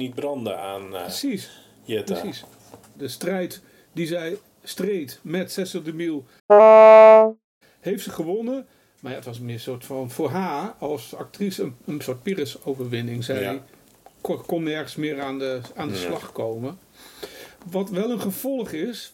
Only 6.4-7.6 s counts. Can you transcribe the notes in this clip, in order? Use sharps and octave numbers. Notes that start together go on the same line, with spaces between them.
G#3
A3